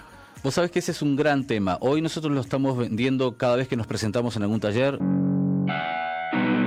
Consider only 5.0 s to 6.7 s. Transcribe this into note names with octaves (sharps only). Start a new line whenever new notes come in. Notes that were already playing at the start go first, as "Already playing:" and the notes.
Already playing: F#2 C#3
E5 F#5
B2 G3 B3 D#4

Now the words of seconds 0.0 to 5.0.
Vos sabés que ese es un gran tema. Hoy nosotros lo estamos vendiendo cada vez que nos presentamos en algún taller.